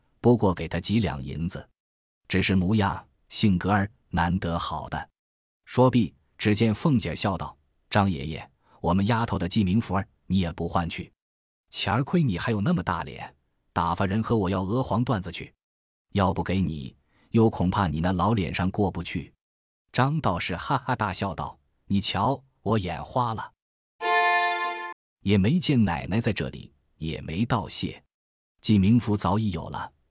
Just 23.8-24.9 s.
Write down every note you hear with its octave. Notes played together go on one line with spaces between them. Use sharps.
F4 A4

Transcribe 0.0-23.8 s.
不过给他几两银子，只是模样性格儿难得好的。说毕，只见凤姐笑道：“张爷爷，我们丫头的记名符儿，你也不换去。钱儿亏你还有那么大脸，打发人和我要鹅黄缎子去，要不给你，又恐怕你那老脸上过不去。”张道士哈哈大笑道：“你瞧，我眼花了，